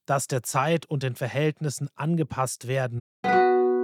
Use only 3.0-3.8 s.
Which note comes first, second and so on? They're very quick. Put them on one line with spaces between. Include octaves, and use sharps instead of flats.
B3 B4 F#4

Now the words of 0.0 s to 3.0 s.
das der Zeit und den Verhältnissen angepasst werden